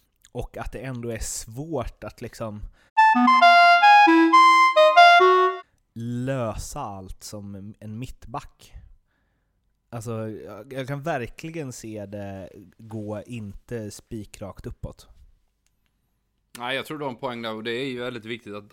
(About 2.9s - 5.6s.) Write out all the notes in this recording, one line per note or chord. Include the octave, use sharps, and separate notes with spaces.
A5
B3
C6
F5
G#5
E4
C6
D#5
F5
F#4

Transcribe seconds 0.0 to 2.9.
Och att det ändå är svårt att liksom